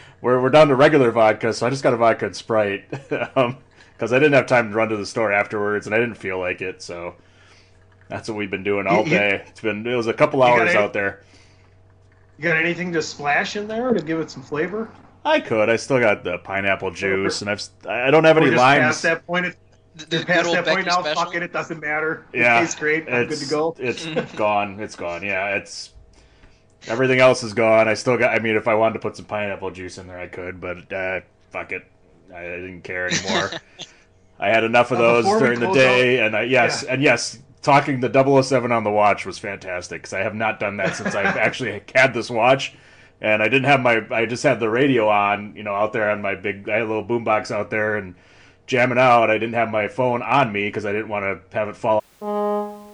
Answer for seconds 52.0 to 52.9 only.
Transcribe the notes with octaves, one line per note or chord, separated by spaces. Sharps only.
G#3